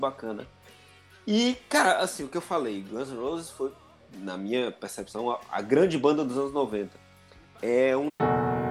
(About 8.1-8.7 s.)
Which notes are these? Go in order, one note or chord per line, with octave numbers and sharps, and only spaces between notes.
F#1 E2 B2 F#4 A4